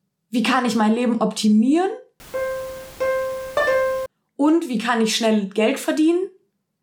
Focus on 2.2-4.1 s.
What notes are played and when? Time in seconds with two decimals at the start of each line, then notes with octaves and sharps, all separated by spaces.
2.34 C5
3.00 C5
3.57 D5
3.67 C5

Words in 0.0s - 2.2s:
wie kann ich mein Leben optimieren